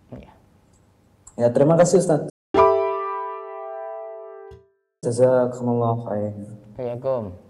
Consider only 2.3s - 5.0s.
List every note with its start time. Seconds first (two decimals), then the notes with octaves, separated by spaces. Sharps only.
2.54 G4 A4 E5 B5 D6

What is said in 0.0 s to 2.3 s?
Ya. ya terima kasih Ustaz.